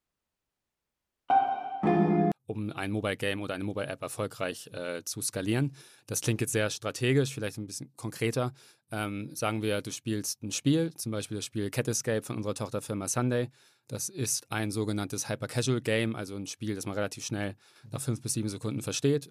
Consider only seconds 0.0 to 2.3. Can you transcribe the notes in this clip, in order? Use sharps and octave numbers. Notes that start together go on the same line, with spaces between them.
F#5 G5
G2 E3 G#3 F4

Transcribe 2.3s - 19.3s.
um ein Mobile Game oder eine Mobile App erfolgreich äh, zu skalieren. Das klingt jetzt sehr strategisch, vielleicht ein bisschen konkreter. Ähm, sagen wir, du spielst ein Spiel, zum Beispiel das Spiel Cat Escape von unserer Tochterfirma Sunday. Das ist ein sogenanntes Hyper-Casual Game, also ein Spiel, das man relativ schnell nach fünf bis sieben Sekunden versteht.